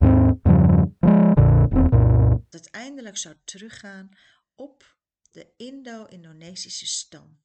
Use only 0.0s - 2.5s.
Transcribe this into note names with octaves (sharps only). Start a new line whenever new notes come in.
D#2 G#2 B3 C4
E2 G2 C#3 F3
F3 F#3 G#3
A#1 F2 A#2 D3
D#1 E2 C4
C2 F#2 A#2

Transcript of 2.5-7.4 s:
uiteindelijk zou teruggaan op de Indo-Indonesische stam,